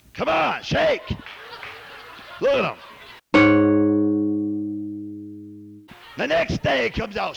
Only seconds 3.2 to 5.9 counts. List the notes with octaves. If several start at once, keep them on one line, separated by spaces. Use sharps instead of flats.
G#2 C#5 F#5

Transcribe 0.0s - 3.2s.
Come on, shake. Look at them.